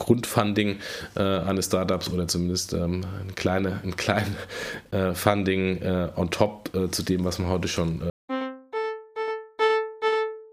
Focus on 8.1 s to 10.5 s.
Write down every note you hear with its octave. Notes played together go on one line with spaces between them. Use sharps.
C4
A4
A4
A4
A4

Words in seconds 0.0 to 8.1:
Grundfunding äh, eines Startups oder zumindest ähm, ein kleines ein klein, äh, Funding äh, on top äh, zu dem, was man heute schon